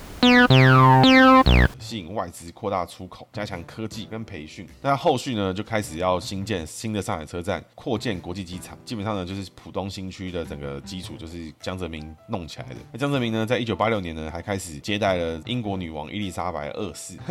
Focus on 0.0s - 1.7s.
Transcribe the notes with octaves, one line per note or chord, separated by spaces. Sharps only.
B3
C3
C4
B1